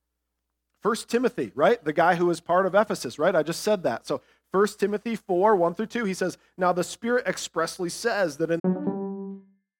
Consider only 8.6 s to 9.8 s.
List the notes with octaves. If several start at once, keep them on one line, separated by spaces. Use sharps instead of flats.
F#3
D4
G3